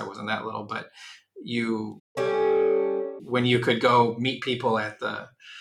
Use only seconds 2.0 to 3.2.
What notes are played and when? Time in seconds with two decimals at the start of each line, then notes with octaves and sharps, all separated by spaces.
2.17 G3 C#4 A4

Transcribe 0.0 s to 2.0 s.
wasn't that little, but you